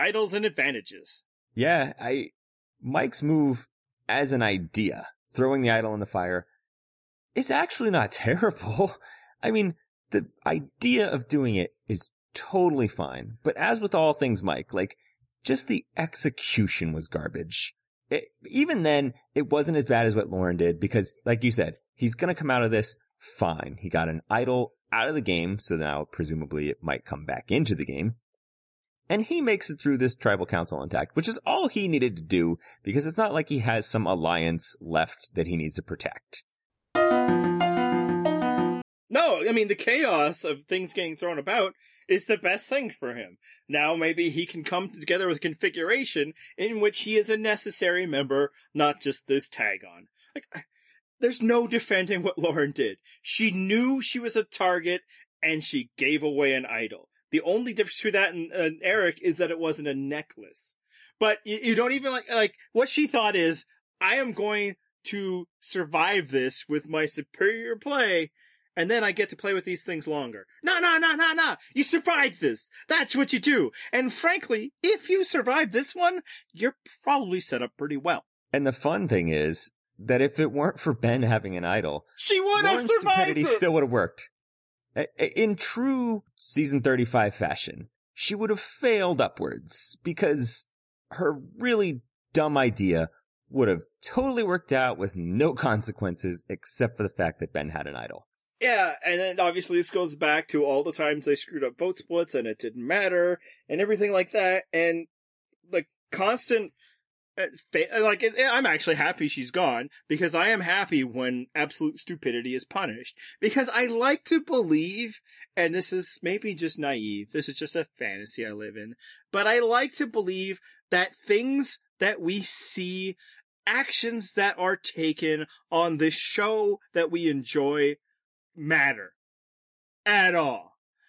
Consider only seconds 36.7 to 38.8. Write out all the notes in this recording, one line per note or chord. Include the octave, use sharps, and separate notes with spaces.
F4 D#5
B3
F3
F3
F4 F5
B3
F3
F3
D#4
B3
F3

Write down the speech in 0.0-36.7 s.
idols and advantages. Yeah, I Mike's move as an idea, throwing the idol in the fire, is actually not terrible. I mean, the idea of doing it is totally fine, but as with all things Mike, like just the execution was garbage. It, even then, it wasn't as bad as what Lauren did because, like you said, he's going to come out of this fine. He got an idol out of the game, so now presumably it might come back into the game. And he makes it through this tribal council intact, which is all he needed to do because it's not like he has some alliance left that he needs to protect.